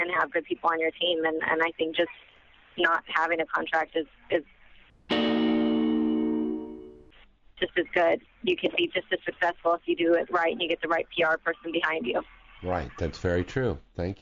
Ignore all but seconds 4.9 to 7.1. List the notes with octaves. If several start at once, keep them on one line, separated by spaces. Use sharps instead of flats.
A#3 D#4 F#4 A4 D5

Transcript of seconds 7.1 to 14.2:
just as good. You can be just as successful if you do it right and you get the right PR person behind you. Right, that's very true. Thank